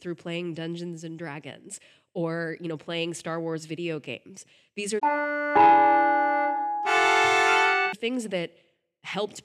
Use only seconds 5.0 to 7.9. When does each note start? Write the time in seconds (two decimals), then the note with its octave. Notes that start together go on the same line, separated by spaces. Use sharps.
5.03 D4 A5
5.56 E4 G#4 G#5 B5
6.86 F4 G4 A4 F#5 A5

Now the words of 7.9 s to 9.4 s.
things that helped